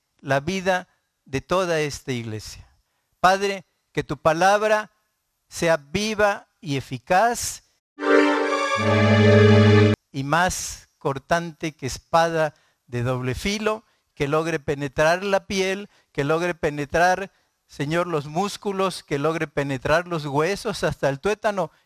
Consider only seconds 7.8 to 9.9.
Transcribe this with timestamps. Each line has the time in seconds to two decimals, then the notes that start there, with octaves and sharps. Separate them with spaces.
7.96 D4 G4 A4 A#4 C5 D5
8.38 C#5 D6
8.75 G#2 A3 G#4 D5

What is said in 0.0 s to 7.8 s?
la vida de toda esta iglesia. Padre, que tu palabra sea viva y eficaz